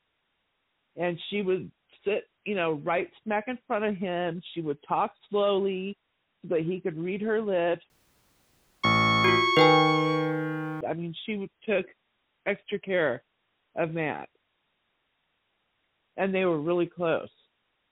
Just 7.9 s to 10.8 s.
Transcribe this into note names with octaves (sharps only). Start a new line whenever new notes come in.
A1 C#6
F4 F#4
D#3 B4 G5 G#5